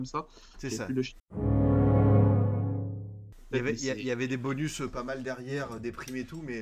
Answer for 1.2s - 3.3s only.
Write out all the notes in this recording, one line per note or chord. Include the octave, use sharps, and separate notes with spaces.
C2 G#2 D3 F3 B3 C#4